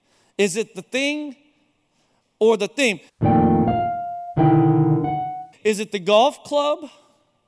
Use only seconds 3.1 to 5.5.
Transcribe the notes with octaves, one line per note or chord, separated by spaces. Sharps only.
F2 A#2 D#3 A3 D5 G5
F5
B2 D3 D#3 D4 E4 G5
F#5